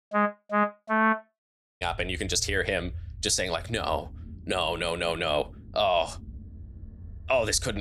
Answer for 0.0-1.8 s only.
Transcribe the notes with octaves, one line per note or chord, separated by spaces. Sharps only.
G#3
G#3
A3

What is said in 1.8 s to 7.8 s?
up, and you can just hear him just saying like, "No, no, no, no, no. Oh, oh, this couldn't